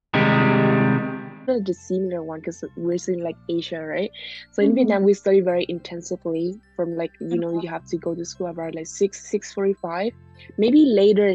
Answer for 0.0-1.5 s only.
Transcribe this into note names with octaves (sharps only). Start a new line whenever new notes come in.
C3 D#3 G3 G#3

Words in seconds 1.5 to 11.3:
a similar one because we're in like Asia, right? So in Mhm. Vietnam, we study very intensively from like you know you have to go to school around like six six forty five, maybe later